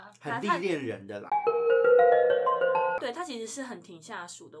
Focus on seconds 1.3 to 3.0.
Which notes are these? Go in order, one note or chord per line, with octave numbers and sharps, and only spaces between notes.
G#5
A#4
C5
B4
F5
D#5
C#5
C6
C5
A5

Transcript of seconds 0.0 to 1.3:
很历练人的啦。